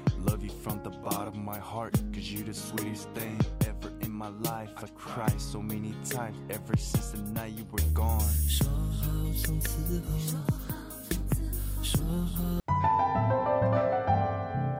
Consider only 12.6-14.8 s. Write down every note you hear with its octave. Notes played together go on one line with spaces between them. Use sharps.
F#2 D3 F#3 B5
A5
G5
A2 F#3 B3 E5
C5
D5
A2 F#3 C4 C5
D5
E5
F#5
G2 E3 A3 C4 G5
C3 E3 A3 D4